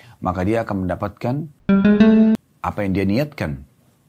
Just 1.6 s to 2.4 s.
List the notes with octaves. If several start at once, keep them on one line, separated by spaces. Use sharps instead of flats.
G3
G#3
A3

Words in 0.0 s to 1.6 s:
maka dia akan mendapatkan